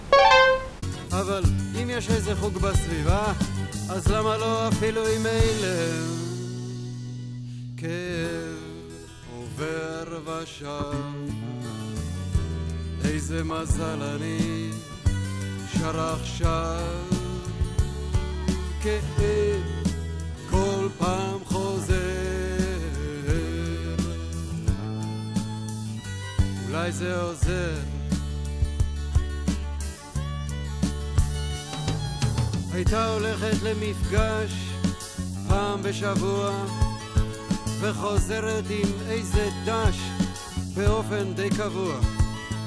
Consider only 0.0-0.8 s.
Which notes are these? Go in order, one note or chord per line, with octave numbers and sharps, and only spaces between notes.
C#5
G5
A5
C5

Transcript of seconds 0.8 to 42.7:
אבל אם יש איזה חוג בסביבה, אז למה לא אפילו עם אלה? כאב עובר ושב, איזה מזל אני שר עכשיו. כאב כל פעם חוזר, אולי זה עוזר הייתה הולכת למפגש פעם בשבוע וחוזרת עם איזה דש באופן די קבוע.